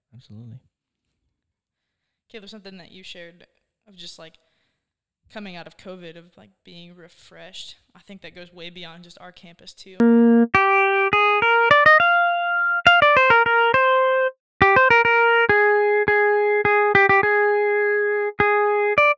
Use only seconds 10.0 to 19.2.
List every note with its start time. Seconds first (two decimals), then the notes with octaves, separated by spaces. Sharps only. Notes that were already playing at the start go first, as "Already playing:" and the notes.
Already playing: A#3
10.55 G4
11.13 G#4
11.42 A#4
11.71 D5
11.86 D#5
12.00 F5
12.87 F5
13.02 D5
13.17 C5
13.30 A#4
13.46 A#4
13.74 C5
14.62 G4
14.76 C5
14.90 A#4
15.05 A#4
15.49 G#4
16.08 G#4
16.65 G#4
16.95 G4
17.09 G4
17.23 G#4
18.40 G#4
18.98 D5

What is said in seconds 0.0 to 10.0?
absolutely. Caleb, something that you shared of just like coming out of COVID of like being refreshed. I think that goes way beyond just our campus too.